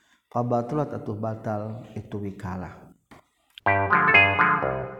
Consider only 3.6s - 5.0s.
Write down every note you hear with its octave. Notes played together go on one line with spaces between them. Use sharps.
G2 G4
D3 F3 G#3
A4
G2 G#4
D3 F3 G#3
C2